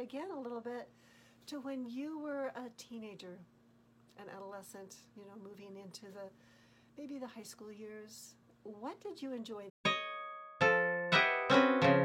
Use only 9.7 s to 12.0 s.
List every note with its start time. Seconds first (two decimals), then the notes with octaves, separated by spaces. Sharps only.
9.85 C#5 D#5
10.61 F3 A4
11.12 E4 G4 B4 D#5 E5 F#5
11.50 C4 C#4 F#4 B4
11.82 C#3 F3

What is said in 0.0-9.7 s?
again a little bit to when you were a teenager, an adolescent, you know, moving into the maybe the high school years. What did you enjoy